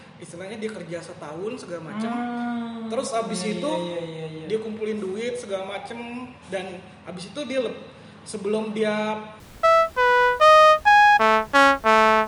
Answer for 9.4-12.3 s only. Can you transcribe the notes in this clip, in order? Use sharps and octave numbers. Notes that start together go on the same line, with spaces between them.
E5
B4
D#5
G#5
A3
C#4
A3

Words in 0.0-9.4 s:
istilahnya dia kerja setahun segala macam Hmm, terus abis iya, itu iya, iya, iya. dia kumpulin duit segala macem dan abis itu dia sebelum dia